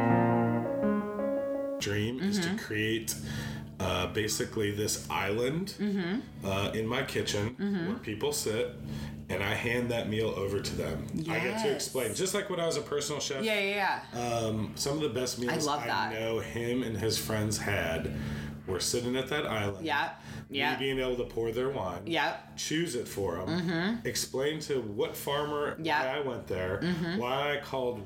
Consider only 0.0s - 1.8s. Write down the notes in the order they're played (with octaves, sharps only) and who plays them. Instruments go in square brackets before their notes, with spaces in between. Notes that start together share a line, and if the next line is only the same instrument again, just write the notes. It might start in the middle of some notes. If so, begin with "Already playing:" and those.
Already playing: [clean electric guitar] A#2 [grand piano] C4
[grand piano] F3
F3
D#4
C#4
G#3
G#3
C#4
C#4
C#4